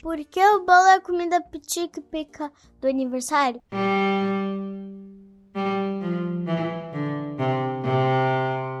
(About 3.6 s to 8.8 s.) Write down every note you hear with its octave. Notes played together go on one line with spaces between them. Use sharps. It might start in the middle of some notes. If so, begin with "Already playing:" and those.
G3
G3
F3
E3
D3
C3
C3